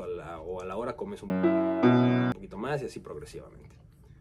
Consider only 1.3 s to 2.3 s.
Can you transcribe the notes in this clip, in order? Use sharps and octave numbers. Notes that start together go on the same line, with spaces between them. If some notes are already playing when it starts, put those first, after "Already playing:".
Already playing: F#2
E4
B2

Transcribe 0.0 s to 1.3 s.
a, la, o a la hora comes un